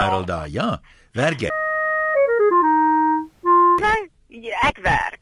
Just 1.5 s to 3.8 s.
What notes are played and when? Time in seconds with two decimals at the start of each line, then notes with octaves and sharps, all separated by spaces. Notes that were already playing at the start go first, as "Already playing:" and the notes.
Already playing: D#5
2.15 C#5
2.27 A#4
2.39 G#4
2.51 F4
2.63 D#4
3.46 F4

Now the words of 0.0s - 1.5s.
wêreld daar. Ja. Werk jy?